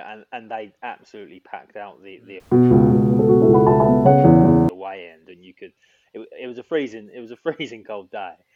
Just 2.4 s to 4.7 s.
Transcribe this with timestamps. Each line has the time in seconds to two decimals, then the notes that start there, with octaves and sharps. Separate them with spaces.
2.52 B2
2.70 C#2
2.90 C#2
3.09 B3
3.19 A4
3.29 B2 F#4
3.41 E4 A4
3.47 C#2
3.53 F#5 B5
3.66 C#2 E5 A5
3.80 E5 A5
3.86 B3
4.05 C#3 C#5 F#5
4.24 E2
4.44 E2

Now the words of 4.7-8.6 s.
away end, and you could. It, it was a freezing it was a freezing cold day,